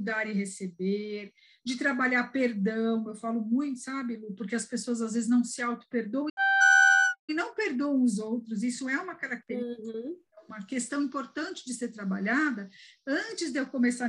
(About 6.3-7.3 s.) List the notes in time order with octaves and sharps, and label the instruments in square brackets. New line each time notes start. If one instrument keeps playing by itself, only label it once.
[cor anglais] G5
[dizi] F#6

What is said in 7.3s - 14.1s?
e não perdoam os outros, isso é uma característica uhum uma questão importante de ser trabalhada antes de eu começar